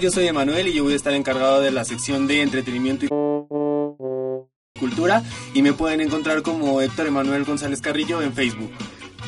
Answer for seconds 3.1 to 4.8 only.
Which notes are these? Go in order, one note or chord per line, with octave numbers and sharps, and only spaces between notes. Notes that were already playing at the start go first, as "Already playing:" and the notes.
Already playing: D3
D3
C3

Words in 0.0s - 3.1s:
Yo soy Emanuel y yo voy a estar encargado de la sección de entretenimiento y